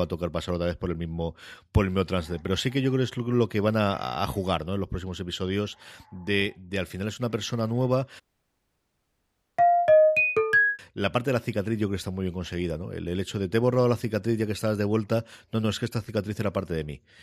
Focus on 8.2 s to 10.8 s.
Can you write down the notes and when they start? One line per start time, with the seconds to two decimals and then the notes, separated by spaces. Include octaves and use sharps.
9.58 F5
9.88 D#5
10.17 D#7
10.37 A4
10.53 G#6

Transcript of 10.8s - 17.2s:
La parte de la cicatriz yo creo que está muy bien conseguida, ¿no? El, hecho de te he borrado la cicatriz ya que estabas de vuelta. No, no, es que esta cicatriz era parte de mí.